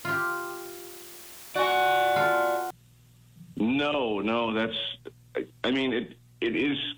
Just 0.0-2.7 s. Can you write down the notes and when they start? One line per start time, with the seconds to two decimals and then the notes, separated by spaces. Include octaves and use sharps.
0.05 F4 G4
1.56 F#4 D5 G#5
2.16 F4 A4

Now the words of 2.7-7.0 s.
No, no. That's. I mean, it it is